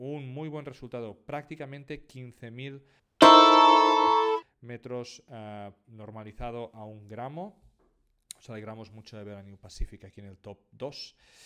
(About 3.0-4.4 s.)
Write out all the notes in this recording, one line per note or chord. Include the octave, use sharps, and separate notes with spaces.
D#4 E4 A4 A#4 C5 A#5 C#6